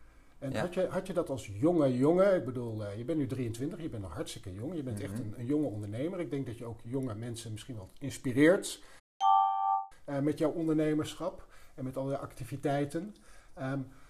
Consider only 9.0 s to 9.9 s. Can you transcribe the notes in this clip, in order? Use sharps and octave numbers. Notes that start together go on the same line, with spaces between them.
G5 A5 D6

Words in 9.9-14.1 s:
uh, met jouw ondernemerschap en met alle activiteiten. Um,